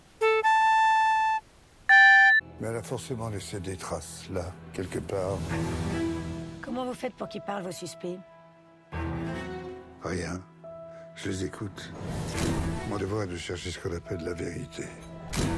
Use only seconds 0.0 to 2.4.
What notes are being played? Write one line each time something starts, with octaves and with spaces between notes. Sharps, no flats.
A4
A5
G5 A6